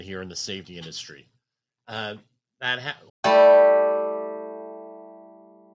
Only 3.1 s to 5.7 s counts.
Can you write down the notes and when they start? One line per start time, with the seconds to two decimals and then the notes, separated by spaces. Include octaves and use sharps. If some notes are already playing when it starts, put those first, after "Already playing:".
3.24 G3 A3 E4 G4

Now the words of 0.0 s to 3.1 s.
here in the safety industry. Uh, that how,